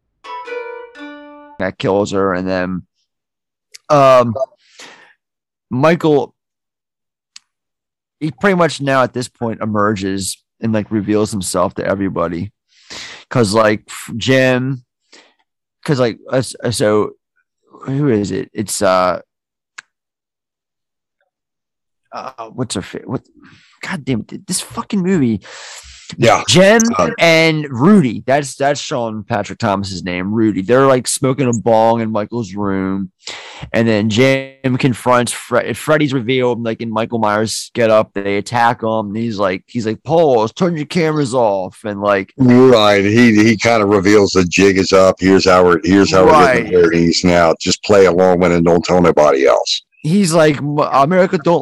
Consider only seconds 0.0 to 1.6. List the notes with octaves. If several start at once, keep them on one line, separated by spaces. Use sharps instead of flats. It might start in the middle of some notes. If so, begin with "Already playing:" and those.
A4 C5 B5 C#6
F4 A#4 B4 D5
D4 D6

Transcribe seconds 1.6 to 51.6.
that kills her. And then, um, Michael, he pretty much now at this point emerges and like reveals himself to everybody. Cause like Jim, cause like uh, so, who is it? It's uh, uh what's her fa- what? God damn! This fucking movie. Yeah. Jen uh, and Rudy. That's that's Sean Patrick Thomas's name. Rudy. They're like smoking a bong in Michael's room, and then Jim confronts Fred. Freddy's revealed like in Michael Myers get up. They attack him. And he's like he's like Paul, turn your cameras off, and like Right. He he kind of reveals the jig is up. Here's how we're here's how we're getting dirties now. Just play along with it and don't tell nobody else. he's like America don't